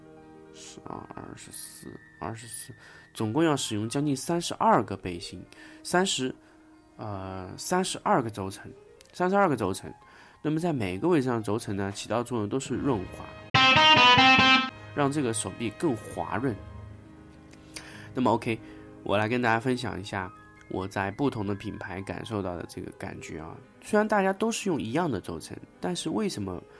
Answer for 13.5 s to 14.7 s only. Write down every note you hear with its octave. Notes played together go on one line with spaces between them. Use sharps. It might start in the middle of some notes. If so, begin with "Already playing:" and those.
C4
D#4
B3
C4
C4